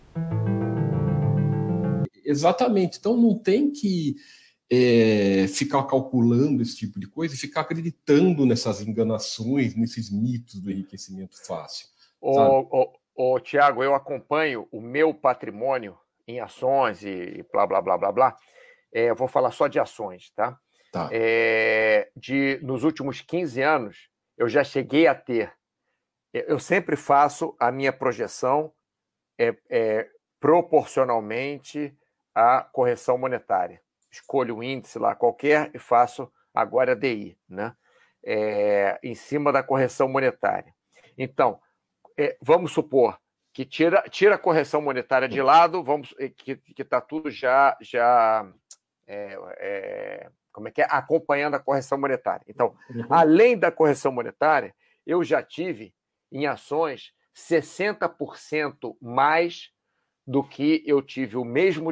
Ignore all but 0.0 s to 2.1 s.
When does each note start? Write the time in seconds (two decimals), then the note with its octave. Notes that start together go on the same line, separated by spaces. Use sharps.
0.15 E3
0.31 A2
0.46 G3
0.61 A#2
0.77 D3
0.92 F2
1.07 G3
1.22 A2
1.37 G3
1.52 D3
1.68 F3
1.83 C#3